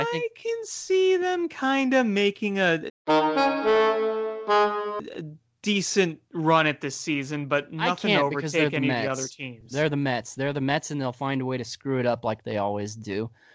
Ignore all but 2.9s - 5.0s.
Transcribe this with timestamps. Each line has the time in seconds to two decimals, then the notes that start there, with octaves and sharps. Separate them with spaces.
3.09 D#3 D#4
3.37 C#4
3.65 A3
4.50 G#3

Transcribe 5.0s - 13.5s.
a, decent run at this season, but nothing to overtake any Mets. of the other teams. They're the Mets. They're the Mets, and they'll find a way to screw it up like they always do.